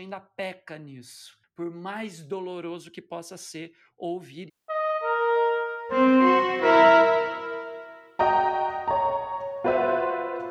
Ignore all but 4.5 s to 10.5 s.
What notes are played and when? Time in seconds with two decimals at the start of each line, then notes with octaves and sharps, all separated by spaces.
4.69 D#5
5.03 A#4
5.91 C4 C5
6.24 F#4
6.63 E4 A#4 E5
8.19 F#4 D#5 G5 A#5
8.88 C#5 A#5
9.64 F4 F#4 B4 C5 E5 F#5